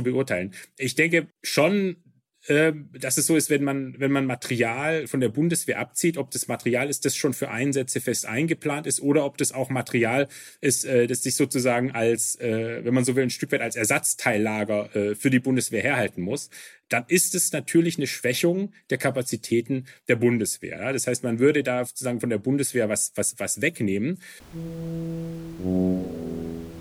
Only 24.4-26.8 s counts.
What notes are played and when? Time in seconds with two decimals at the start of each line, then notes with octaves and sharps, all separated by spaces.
24.54 E3
25.59 F#2
25.97 E2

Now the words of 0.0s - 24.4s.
beurteilen. Ich denke schon, dass es so ist, wenn man, wenn man Material von der Bundeswehr abzieht, ob das Material ist, das schon für Einsätze fest eingeplant ist oder ob das auch Material ist, äh, das sich sozusagen als, äh, wenn man so will, ein Stück weit als Ersatzteillager äh, für die Bundeswehr herhalten muss, dann ist es natürlich eine Schwächung der Kapazitäten der Bundeswehr. Das heißt, man würde da sozusagen von der Bundeswehr was, was, was wegnehmen.